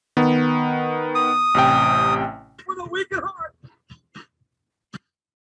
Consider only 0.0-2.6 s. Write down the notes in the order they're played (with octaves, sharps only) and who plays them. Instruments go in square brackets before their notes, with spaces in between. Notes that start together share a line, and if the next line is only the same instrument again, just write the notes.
[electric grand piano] D#3 B3
[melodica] D#6
[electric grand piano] A1 C3 G5